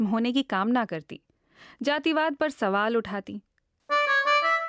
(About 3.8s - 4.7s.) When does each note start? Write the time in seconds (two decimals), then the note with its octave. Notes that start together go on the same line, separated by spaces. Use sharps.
3.90 D5
4.08 C#5
4.26 D5
4.43 E5